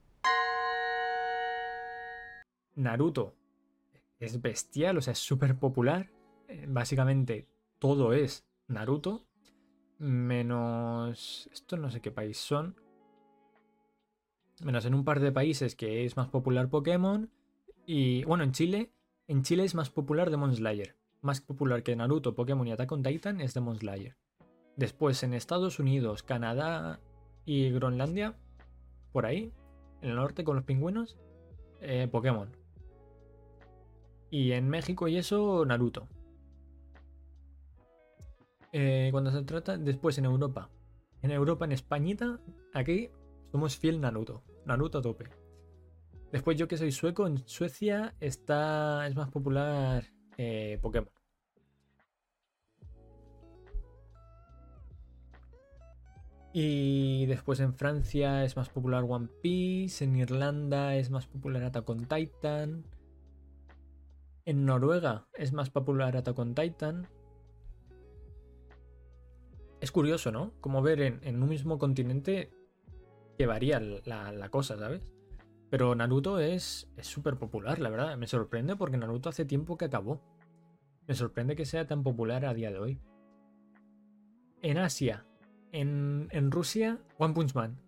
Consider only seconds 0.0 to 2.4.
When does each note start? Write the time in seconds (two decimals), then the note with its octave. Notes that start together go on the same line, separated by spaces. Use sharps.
0.24 A#4 F#5 C6 G#6 A#6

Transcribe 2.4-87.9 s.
Naruto es bestial, o sea, es súper popular. Eh, básicamente todo es Naruto. Menos... Esto no sé qué país son. Menos en un par de países que es más popular Pokémon. Y bueno, en Chile. En Chile es más popular Demon Slayer más popular que Naruto, Pokémon y Attack on Titan es Demon Slayer. Después en Estados Unidos, Canadá y Groenlandia, por ahí, en el norte con los pingüinos, eh, Pokémon. Y en México y eso, Naruto. Eh, cuando se trata, después en Europa. En Europa, en Españita, aquí somos fiel Naruto. Naruto a tope. Después yo que soy sueco, en Suecia está es más popular eh, Pokémon. Y después en Francia es más popular One Piece, en Irlanda es más popular Attack on Titan, en Noruega es más popular Attack on Titan. Es curioso, ¿no? Como ver en, un mismo continente que varía la, cosa, ¿sabes? Pero Naruto es súper popular, la verdad. Me sorprende porque Naruto hace tiempo que acabó. Me sorprende que sea tan popular a día de hoy. En Asia en, Rusia, One Punch Man.